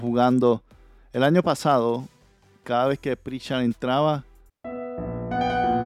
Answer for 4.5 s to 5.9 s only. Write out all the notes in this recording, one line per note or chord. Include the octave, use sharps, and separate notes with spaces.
B3 E5
A#1
B3 F#5
G5
F#5
A#2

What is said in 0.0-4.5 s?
jugando el año pasado, cada vez que Pritchard entraba,